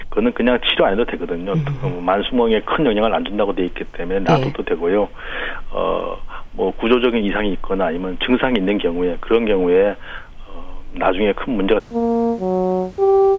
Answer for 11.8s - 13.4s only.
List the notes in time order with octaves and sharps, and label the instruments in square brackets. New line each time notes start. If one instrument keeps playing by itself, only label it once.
[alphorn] A#3
F#3
G4